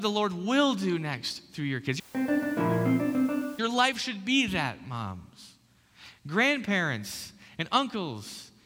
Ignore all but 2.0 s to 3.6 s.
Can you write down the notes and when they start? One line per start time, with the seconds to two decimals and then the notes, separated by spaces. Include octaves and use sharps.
2.15 C4
2.28 D4
2.43 D4
2.57 A#2 F3 A#3 E4
2.72 E4
2.85 C4
3.00 D4
3.15 C4
3.29 D4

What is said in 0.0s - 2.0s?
the Lord will do next through your kids.